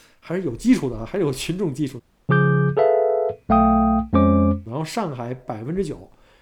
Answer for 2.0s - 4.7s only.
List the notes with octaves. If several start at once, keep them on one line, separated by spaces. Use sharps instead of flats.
C#3 F3 G#4 D6 G6
G#4 A4 B4 E5 F5
B1 A3 F5 G5 D#6
F2 G#3 C#4 C5 D6